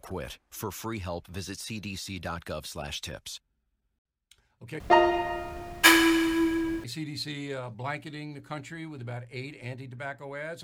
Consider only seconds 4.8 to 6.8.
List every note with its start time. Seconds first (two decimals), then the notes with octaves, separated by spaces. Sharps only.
4.90 F4 D#5 A#5
5.84 E4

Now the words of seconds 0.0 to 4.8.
quit. For free help, visit cdc.gov/tips. Okay,